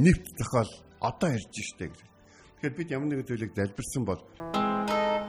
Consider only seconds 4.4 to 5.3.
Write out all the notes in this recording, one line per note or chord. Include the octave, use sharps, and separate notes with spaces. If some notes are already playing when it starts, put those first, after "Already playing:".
Already playing: E3
G#3 C4
D#4 A4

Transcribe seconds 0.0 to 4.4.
нэвт зохиол одоо ирж штэ гэж. Тэгэхээр бид ямар нэгэн зүйлийг залбирсан бол